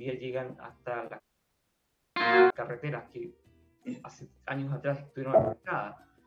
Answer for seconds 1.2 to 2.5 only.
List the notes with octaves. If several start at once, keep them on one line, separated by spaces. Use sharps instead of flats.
A#3 F4
F#4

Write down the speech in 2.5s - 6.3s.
carreteras que hace años atrás estuvieron arrancadas.